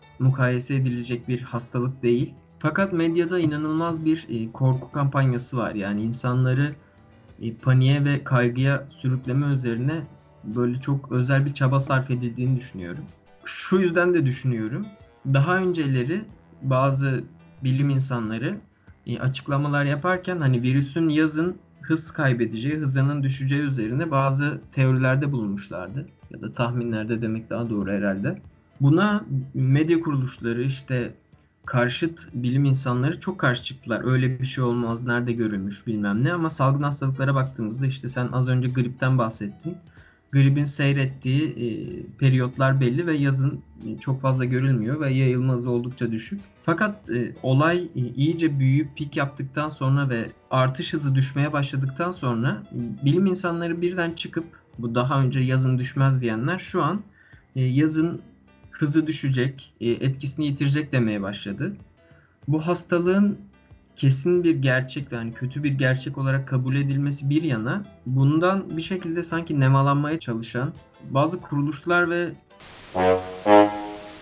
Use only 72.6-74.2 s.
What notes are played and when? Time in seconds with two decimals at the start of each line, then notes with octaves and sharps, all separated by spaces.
72.96 F#2
73.46 G#2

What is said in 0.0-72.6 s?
mukayese edilecek bir hastalık değil. Fakat medyada inanılmaz bir e, korku kampanyası var. Yani insanları e, paniğe ve kaygıya sürükleme üzerine böyle çok özel bir çaba sarf edildiğini düşünüyorum. Şu yüzden de düşünüyorum. Daha önceleri bazı bilim insanları e, açıklamalar yaparken hani virüsün yazın hız kaybedeceği, hızının düşeceği üzerine bazı teorilerde bulunmuşlardı. Ya da tahminlerde demek daha doğru herhalde. Buna medya kuruluşları işte karşıt bilim insanları çok karşı çıktılar. Öyle bir şey olmaz, nerede görülmüş bilmem ne ama salgın hastalıklara baktığımızda işte sen az önce gripten bahsettin. Gripin seyrettiği e, periyotlar belli ve yazın çok fazla görülmüyor ve yayılma hızı oldukça düşük. Fakat e, olay e, iyice büyüyüp pik yaptıktan sonra ve artış hızı düşmeye başladıktan sonra bilim insanları birden çıkıp bu daha önce yazın düşmez diyenler şu an e, yazın hızı düşecek, e, etkisini yitirecek demeye başladı. Bu hastalığın kesin bir gerçek yani kötü bir gerçek olarak kabul edilmesi bir yana bundan bir şekilde sanki nemalanmaya çalışan bazı kuruluşlar ve